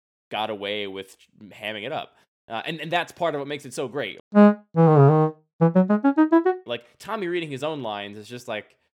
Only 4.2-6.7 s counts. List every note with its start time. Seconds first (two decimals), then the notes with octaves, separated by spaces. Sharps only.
4.35 G#3
4.77 E3
4.88 D#3
4.98 C#3
5.09 D#3
5.61 E3
5.75 F#3
5.90 G#3
6.04 C#4
6.17 D#4
6.32 E4
6.45 F#4